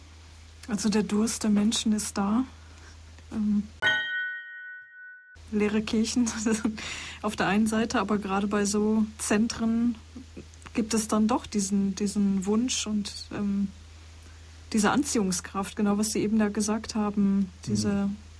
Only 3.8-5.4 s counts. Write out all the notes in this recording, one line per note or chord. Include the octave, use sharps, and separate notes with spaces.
F#6 A#6 G7